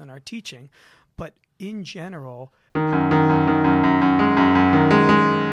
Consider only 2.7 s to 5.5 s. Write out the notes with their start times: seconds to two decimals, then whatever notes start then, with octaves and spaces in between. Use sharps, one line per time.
2.75 D#3
2.93 F#2
3.11 D#3
3.29 F#2
3.47 D#3
3.64 F#2
3.84 F#2
4.02 F#2
4.19 G#3
4.37 F#2
4.55 F#2
4.73 D#3
4.91 G#3
5.09 G#3